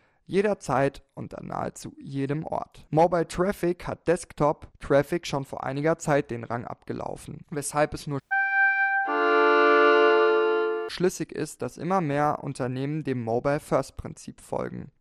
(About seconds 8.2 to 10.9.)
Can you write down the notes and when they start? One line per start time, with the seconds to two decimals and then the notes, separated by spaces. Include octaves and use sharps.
8.32 G5
9.09 D4 F4 A4